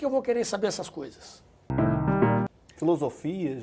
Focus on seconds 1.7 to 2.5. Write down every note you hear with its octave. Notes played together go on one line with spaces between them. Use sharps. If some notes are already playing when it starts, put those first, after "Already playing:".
Already playing: C2
A2 D#3
G3
A#2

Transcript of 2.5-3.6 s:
Filosofias,